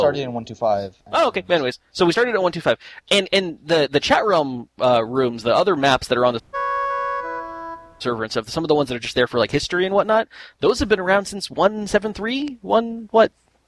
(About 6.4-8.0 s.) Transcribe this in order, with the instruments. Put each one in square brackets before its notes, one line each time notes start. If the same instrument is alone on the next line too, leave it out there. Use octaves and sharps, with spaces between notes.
[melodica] B4 [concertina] C#5
[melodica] B4
E4